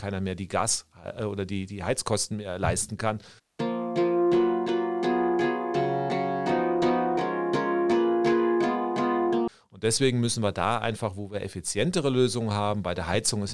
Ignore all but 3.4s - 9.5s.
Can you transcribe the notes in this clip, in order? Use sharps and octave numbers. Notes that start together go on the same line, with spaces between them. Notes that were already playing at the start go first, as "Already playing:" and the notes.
F3 A#3 F4
F3 A#3 F4
F#3 A#3 F4 B4
F#3 A#3 F4 B4
F#3 B3 F4 G#4
F#3 B3 F4 G#4
C#3 F#3 C#4
C#3 F#3 C#4
F3 B3 D#4 F#4
F3 B3 D#4 F#4
G#3 C#4 F4 A#4
G#3 C#4 F4 A#4
A#3 F4 G#4 B4
A#3 F4 G#4 B4
G#3 B3 F4
G#3 B3 F4
A#3